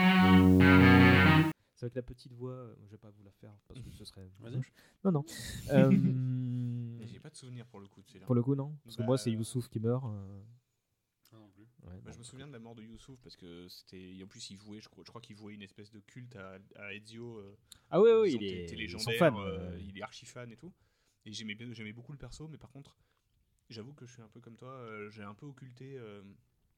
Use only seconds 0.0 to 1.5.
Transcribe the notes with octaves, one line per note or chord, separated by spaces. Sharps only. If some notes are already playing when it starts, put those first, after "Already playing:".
Already playing: F#3
F#2
C#3
B2
B2
C#3
D#3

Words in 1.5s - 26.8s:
c'est avec la petite voix, je vais pas vous la faire parce que ce serait. Non, non. Euh, J'ai pas de souvenir pour le coup de celui-là. pour le coup, non. Parce que Bah, moi, c'est Youssouf qui meurt. euh, Ah, non plus. ouais, Bah, bon. je me souviens de la mort de Youssouf parce que c'était. En plus, il jouait, je crois, je crois qu'il jouait une espèce de culte à, à Ezio. euh, Ah ouais, ouais, disons, il est, légendaire, euh, euh, il est archi fan et tout. Et j'aimais bien- j'aimais beaucoup le perso, mais par contre, j'avoue que je suis un peu comme toi, euh, j'ai un peu occulté euh,